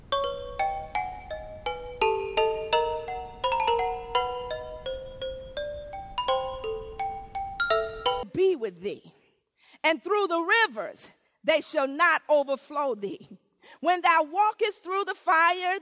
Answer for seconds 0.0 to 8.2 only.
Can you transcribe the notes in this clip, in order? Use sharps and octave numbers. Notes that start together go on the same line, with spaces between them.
C#5 C#6
B4
D#5 G5
F#5 G#5
D#5
B4 G#5
G4 A4 A5
A4 D#5 A5
A#4 D#5 A#5
F#5
C5 B5
A#5
A5
A#4 A#5
F#5
B4 F#5 B5
D#5
C5
C5
D5
G5
B5
C5 G5 C6
A4
G5
G5
F6
A4 E5 E6
B4 G5 B5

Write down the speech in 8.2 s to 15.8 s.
be with thee. And through the rivers, they shall not overflow thee. When thou walkest through the fire,